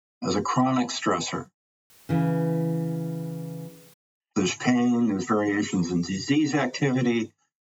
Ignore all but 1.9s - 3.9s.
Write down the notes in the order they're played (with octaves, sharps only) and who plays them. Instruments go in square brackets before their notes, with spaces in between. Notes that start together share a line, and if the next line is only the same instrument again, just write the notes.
[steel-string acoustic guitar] C#3 E3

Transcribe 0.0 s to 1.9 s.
as a chronic stressor.